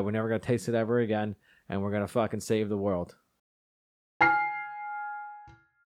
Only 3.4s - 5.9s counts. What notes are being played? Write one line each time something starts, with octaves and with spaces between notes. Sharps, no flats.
G#5 F6 C7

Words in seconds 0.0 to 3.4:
We're never gonna taste it ever again, and we're gonna fucking save the world.